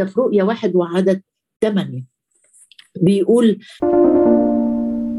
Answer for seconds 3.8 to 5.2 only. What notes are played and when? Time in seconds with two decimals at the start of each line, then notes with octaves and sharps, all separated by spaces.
3.82 D4 F4
3.93 D4 F4
4.04 C4 D#4
4.15 D4 F4
4.25 A#3 D4